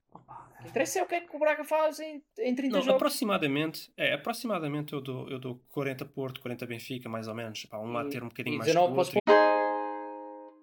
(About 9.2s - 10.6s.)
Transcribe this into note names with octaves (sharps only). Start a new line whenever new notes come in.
D#4 G#4 C5 G#5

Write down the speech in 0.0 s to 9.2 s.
O que interessa é o que é que o Braga faz em, em 30 Não, jogos. aproximadamente, é, aproximadamente eu dou, eu dou 40 Porto, 40 Benfica, mais ou menos. Pá, um lá E- ter um bocadinho e mais 19 que o para o outro